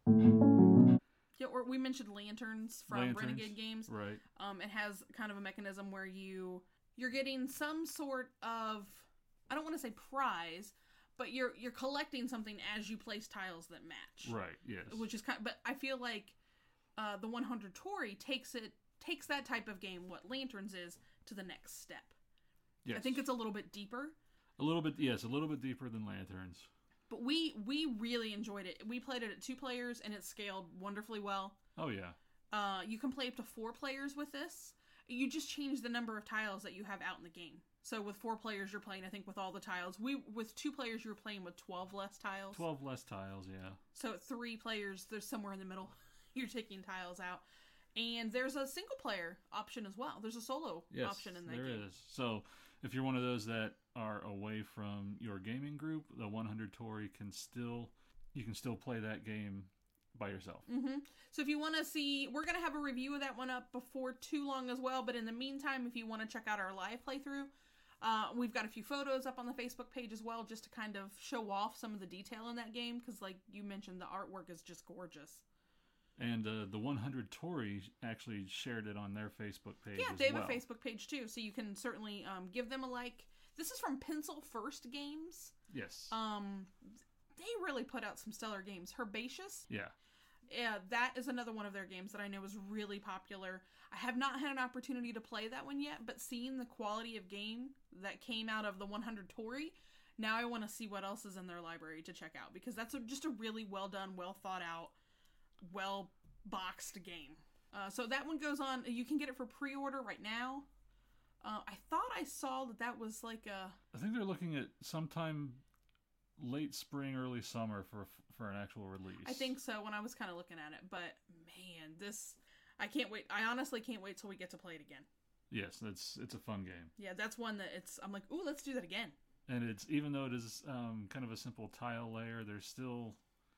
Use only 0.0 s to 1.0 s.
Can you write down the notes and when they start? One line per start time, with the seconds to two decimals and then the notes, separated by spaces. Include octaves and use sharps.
0.07 A2
0.25 A2
0.41 C#4
0.58 F#3
0.76 B2